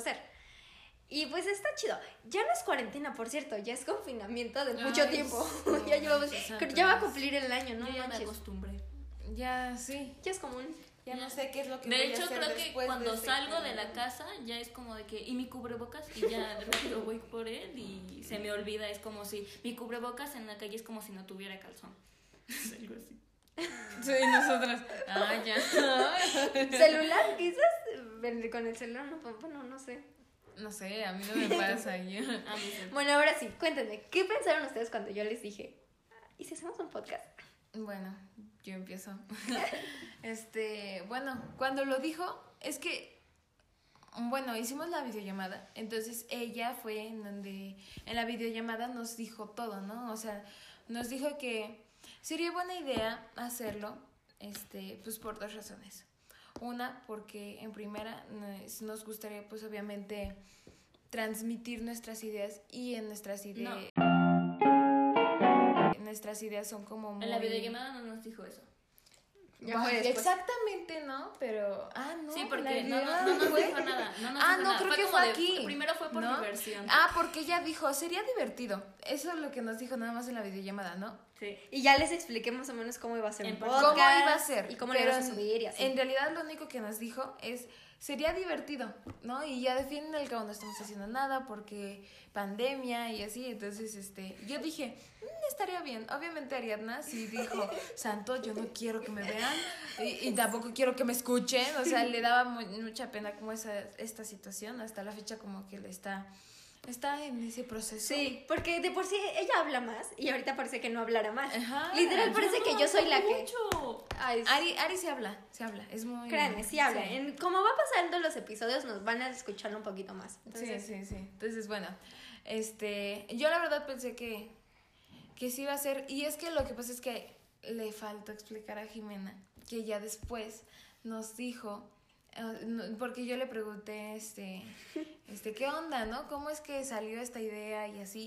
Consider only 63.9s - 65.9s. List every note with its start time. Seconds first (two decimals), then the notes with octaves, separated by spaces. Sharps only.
63.97 F2 F5
64.61 C#4 G#4
65.16 E4 A#4
65.41 G3 A#3 B3 C#4 F#4
65.76 E3 G3 A3 A#3 F4